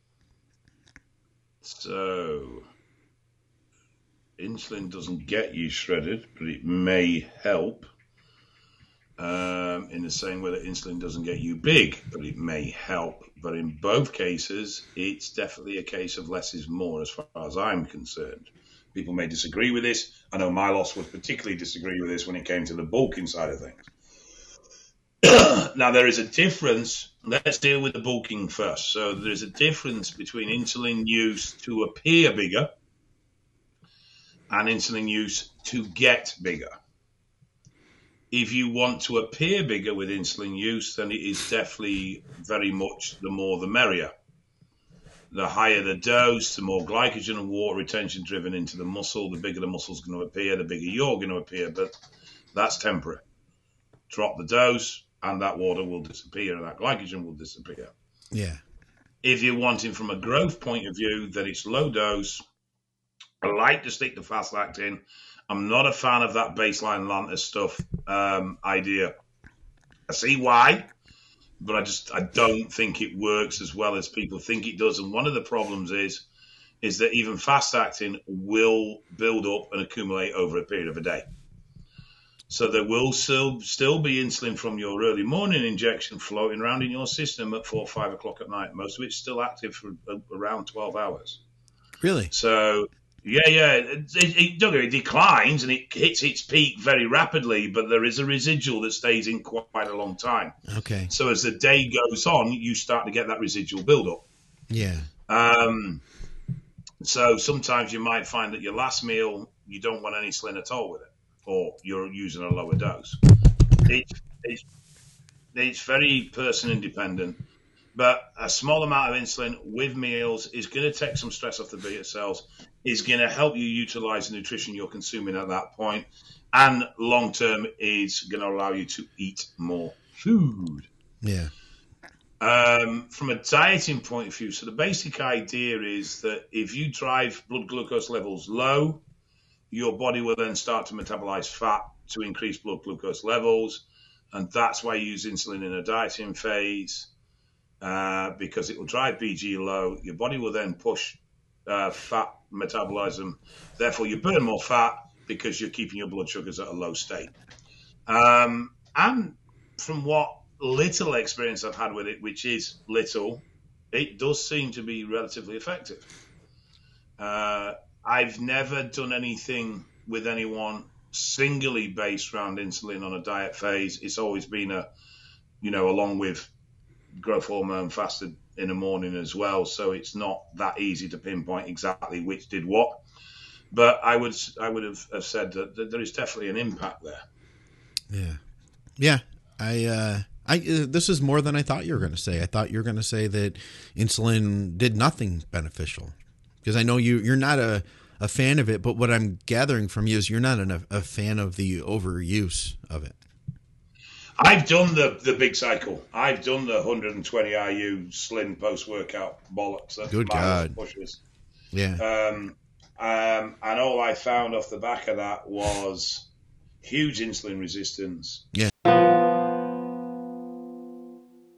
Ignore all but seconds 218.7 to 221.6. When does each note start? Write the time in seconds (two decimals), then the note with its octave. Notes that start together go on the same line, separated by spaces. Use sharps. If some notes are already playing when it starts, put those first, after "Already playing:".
218.85 F3 B3